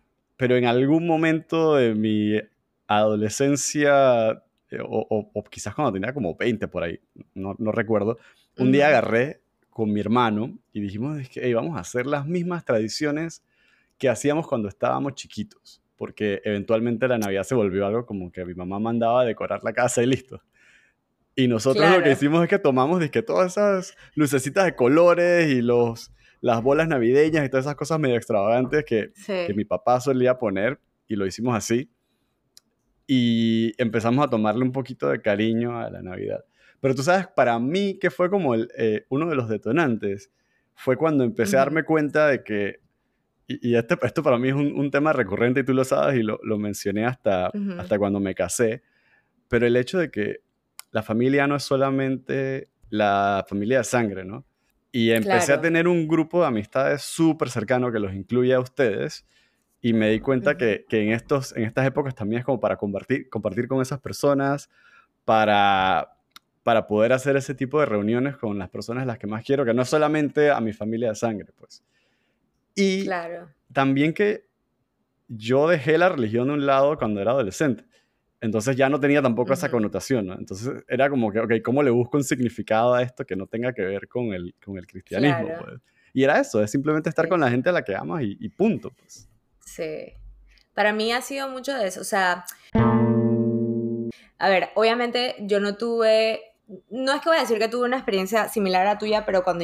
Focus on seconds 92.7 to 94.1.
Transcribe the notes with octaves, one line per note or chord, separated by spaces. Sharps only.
A#2 A3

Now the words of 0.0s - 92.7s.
pero en algún momento de mi adolescencia, eh, o, quizás cuando tenía como 20 por ahí, no, no recuerdo, un día agarré con mi hermano y dijimos que vamos a hacer las mismas tradiciones que hacíamos cuando estábamos chiquitos, porque eventualmente la Navidad se volvió algo como que mi mamá mandaba a decorar la casa y listo. Y nosotros lo que hicimos es que tomamos que todas esas lucecitas de colores y los, las bolas navideñas y todas esas cosas medio extravagantes que, que mi papá solía poner y lo hicimos así. Y empezamos a tomarle un poquito de cariño a la Navidad. Pero tú sabes, para mí, que fue como el, eh, uno de los detonantes, fue cuando empecé a darme cuenta de que, y, este, esto para mí es un, tema recurrente y tú lo sabes y lo, lo mencioné hasta, hasta cuando me casé, pero el hecho de que la familia no es solamente la familia de sangre, ¿no? Y empecé a tener un grupo de amistades súper cercano que los incluye a ustedes y me di cuenta que, que, en, estos, en estas épocas también es como para compartir, compartir con esas personas, para, para poder hacer ese tipo de reuniones con las personas las que más quiero, que no solamente a mi familia de sangre, pues. Y también que yo dejé la religión de un lado cuando era adolescente. Entonces ya no tenía tampoco esa connotación, ¿no? Entonces era como que, ok, ¿cómo le busco un significado a esto que no tenga que ver con el, con el cristianismo? Pues? Y era eso, es simplemente estar con la gente a la que amas y, y, punto, pues. Sí. Para mí ha sido mucho de eso. O sea,